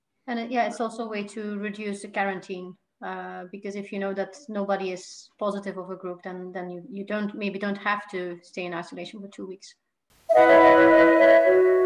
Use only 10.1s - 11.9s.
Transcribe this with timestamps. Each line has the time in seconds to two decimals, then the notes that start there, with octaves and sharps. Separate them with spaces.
10.29 E5
10.33 E4 B4 D#5 F#5
10.48 C#5 E5
10.62 D#5
10.75 C#5
10.89 D#5
11.06 D#5
11.16 C#5 E5
11.44 F#4 C#5